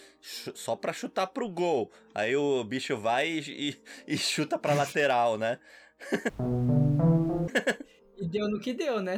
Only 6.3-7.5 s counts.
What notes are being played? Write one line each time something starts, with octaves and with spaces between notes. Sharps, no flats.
B2
D3
E3
F3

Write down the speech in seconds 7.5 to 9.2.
E deu no que deu, né?